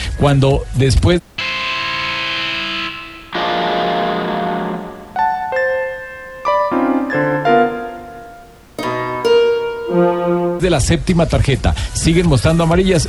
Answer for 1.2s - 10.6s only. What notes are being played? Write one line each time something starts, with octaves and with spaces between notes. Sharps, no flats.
E4 C5
F3 F#3 G#3 A#3 D4 F4
F#5 A5
C5 A6
D5 B5 D6
C4 C#4 D#4 F4
D3 C5 G#6 A6
B3 F4 A#4 F5
B2 D#4
A#4
F3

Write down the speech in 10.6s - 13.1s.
de la séptima tarjeta siguen mostrando amarillas,